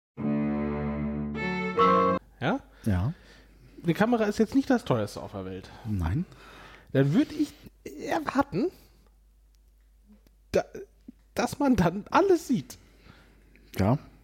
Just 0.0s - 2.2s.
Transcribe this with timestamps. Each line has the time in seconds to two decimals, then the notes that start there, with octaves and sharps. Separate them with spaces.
0.19 D2 D3
1.35 F#3 A4
1.78 F#2 E3 A#4 C5 C#6 E6